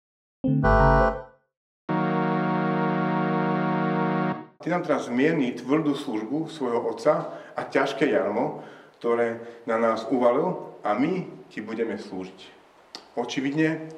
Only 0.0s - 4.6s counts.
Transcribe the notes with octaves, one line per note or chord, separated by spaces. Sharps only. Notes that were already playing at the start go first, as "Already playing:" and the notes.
D3 A3 C4
G1 G#2 A3 G4 B4
G1 C#3 A#5
C5
D#3 F#3 A#3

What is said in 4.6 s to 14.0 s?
ty nám teraz zmierni tvrdú službu svojho otca a ťažké jarmo, ktoré na nás uvalil a my ti budeme slúžiť. Očividne